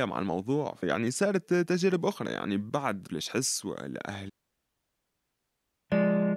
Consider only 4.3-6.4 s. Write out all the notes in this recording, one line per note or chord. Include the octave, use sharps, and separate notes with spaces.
F3 G#3 D5